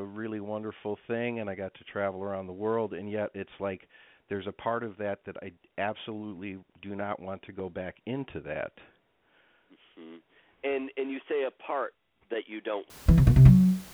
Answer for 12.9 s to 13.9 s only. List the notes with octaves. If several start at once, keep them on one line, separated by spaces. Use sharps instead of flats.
E3
C3
A#2
C3
F#3